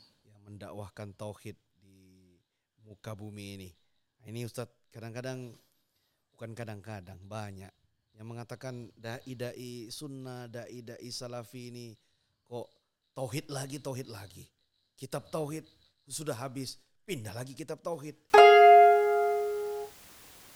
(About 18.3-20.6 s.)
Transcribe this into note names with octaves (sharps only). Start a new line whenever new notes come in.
G#4 F5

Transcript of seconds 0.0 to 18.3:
yang mendakwahkan tauhid di muka bumi ini. Nah, ini Ustadz kadang-kadang bukan kadang-kadang banyak yang mengatakan dai-dai sunnah, dai-dai salafi ini kok tauhid lagi, tauhid lagi. Kitab tauhid sudah habis, pindah lagi kitab tauhid.